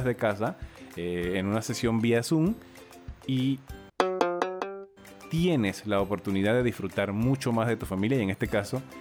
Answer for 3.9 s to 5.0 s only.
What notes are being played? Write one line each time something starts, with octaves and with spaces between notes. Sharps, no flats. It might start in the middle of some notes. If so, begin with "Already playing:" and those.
F#3
F3
F#3
G3